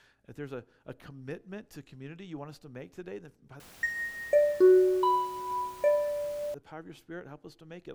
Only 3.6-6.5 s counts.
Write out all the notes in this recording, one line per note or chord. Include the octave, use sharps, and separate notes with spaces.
A#6
D5
F#4
B5
D5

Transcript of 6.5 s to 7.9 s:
the power of your Spirit, help us to make it.